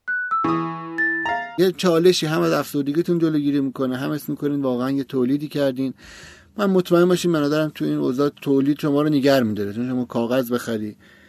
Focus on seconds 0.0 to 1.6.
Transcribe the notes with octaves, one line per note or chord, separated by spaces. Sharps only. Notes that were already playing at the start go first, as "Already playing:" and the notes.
F#6
E6
E3 C#6 D#6
A6
F5 A#5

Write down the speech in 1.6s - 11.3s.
یه چالشی هم از افسردگیتون جلوگیری می‌کنه هم اسم می‌کنین واقعا یه تولیدی کردین. من مطمئن باشین من تو این اوضاع تولید شما رو نگر میداره. چون شما کاغذ بخری